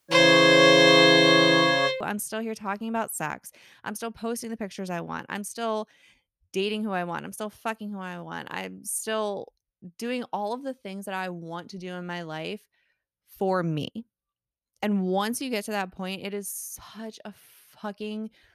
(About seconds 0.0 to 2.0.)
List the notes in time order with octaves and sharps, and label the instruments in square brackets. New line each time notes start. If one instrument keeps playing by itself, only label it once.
[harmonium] C#3 C#5 [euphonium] E3 [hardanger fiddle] C5